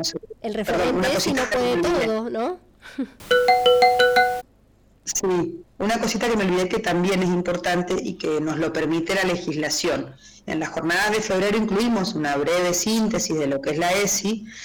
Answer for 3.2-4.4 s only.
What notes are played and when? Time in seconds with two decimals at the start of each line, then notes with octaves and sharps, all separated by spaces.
3.31 B4 F#6
3.48 F#5
3.66 B4
3.82 F#5
3.99 B4 F#6
4.16 F#5 F#6